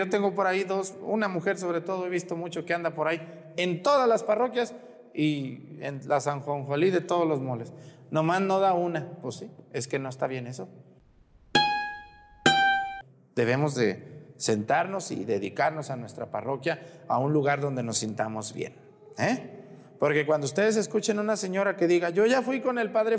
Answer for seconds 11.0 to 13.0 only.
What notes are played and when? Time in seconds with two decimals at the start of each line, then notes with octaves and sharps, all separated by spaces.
11.55 G#5
12.46 G5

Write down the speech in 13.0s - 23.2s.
Debemos de sentarnos y dedicarnos a nuestra parroquia, a un lugar donde nos sintamos bien. ¿eh? Porque cuando ustedes escuchen a una señora que diga, yo ya fui con el padre